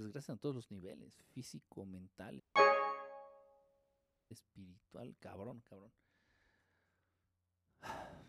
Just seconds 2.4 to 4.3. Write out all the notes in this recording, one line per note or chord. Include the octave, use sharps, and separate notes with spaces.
G#4 C#5 D#5 G#5 C#6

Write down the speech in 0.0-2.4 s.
desgracian a todos los niveles, físico, mental,